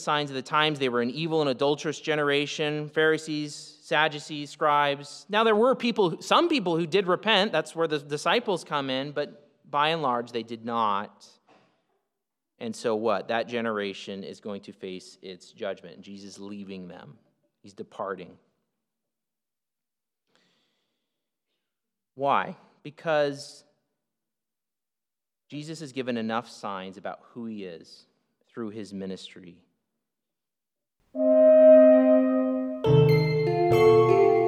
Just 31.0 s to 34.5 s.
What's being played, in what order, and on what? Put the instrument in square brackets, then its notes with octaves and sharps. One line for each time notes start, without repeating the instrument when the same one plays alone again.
[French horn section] C4 D#5
[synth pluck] C3 D#3 A4
C7
F4
B2 A4 C#6 C7
F4 G4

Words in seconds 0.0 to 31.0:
signs of the times. They were an evil and adulterous generation Pharisees, Sadducees, scribes. Now, there were people, some people who did repent. That's where the disciples come in, but by and large, they did not. And so, what? That generation is going to face its judgment. Jesus leaving them, he's departing. Why? Because Jesus has given enough signs about who he is through his ministry.